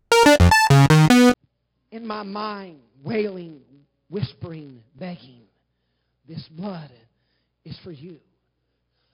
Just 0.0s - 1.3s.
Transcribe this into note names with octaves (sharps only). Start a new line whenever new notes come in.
A#4
D4
F2
A5
C#3
D#3
B3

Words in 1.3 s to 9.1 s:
in my mind, wailing, whispering, begging. This blood is for you.